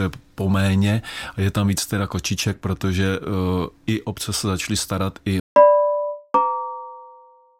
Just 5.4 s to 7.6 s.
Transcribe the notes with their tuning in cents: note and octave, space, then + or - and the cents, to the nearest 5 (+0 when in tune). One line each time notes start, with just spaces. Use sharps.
D5 +0 B5 +0
B4 +45 A#5 +0 D6 -25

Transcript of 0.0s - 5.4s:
je poméně a je tam víc teda kočiček, protože uh, i obce se začaly starat i